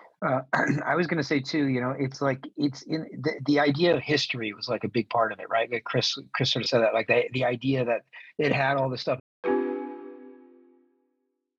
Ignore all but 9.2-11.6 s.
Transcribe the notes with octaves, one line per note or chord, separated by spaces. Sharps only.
C4 D4 F4 G4 B4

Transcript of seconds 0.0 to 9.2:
Uh, I was going to say too, you know, it's like it's in the, the idea of history was like a big part of it, right? Like Chris, Chris sort of said that, like the, the idea that it had all this stuff.